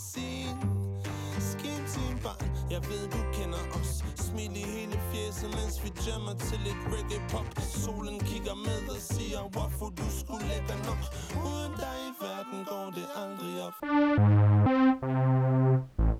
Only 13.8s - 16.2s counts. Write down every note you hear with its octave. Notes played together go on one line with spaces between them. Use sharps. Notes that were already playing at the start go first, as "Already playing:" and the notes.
D4
G#2
C4
C3
A1